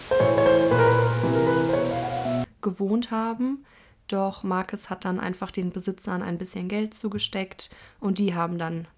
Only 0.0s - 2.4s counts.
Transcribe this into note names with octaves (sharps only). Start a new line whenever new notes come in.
C5
A2 E3 C#5
C#5
C5
A#2 B4
A#4
B4
C3 E3 B4
A#4
B4
C5
B2 C#5
F5
F#5
F5
B2 E5